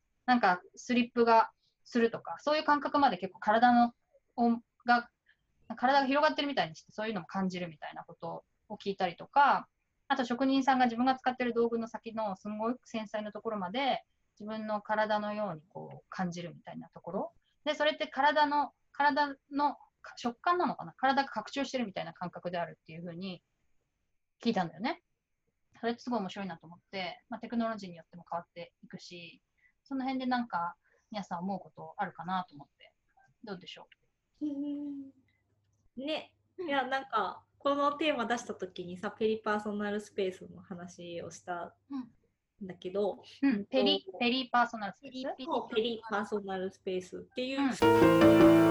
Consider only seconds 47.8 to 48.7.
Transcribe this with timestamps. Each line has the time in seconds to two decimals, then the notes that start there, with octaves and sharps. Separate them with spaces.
47.82 A2 A#4
48.01 E3 C5
48.21 A2 D5
48.40 E3 D5